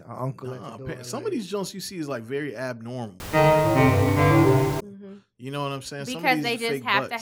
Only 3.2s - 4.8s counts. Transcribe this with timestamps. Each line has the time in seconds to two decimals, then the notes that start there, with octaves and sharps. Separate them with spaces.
3.33 D3 D#3
3.62 A2
3.75 F2 C3
3.89 G2
4.03 G2
4.16 G2 D3
4.30 A2
4.44 C3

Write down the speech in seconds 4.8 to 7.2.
Mhm. You know what I'm saying? Some of because these they just fake have butts.